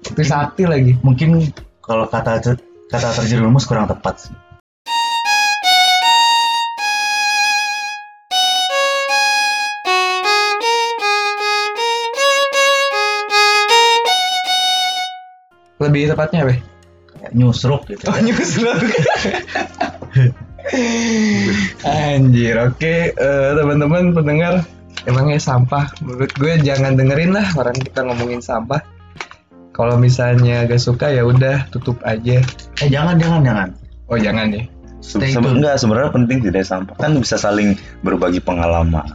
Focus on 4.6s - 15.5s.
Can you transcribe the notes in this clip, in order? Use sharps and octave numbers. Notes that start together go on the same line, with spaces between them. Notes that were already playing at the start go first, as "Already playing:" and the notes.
A#5
G#5
F#5
A#5
G#5
F#5
C#5
G#5
F#4
G#4
A#4
G#4
G#4
A#4
C#5
C#5
G#4
G#4
A#4
F#5
F#5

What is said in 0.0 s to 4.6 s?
Trisakti lagi. mungkin kalau kata kata terjerumus kurang tepat sih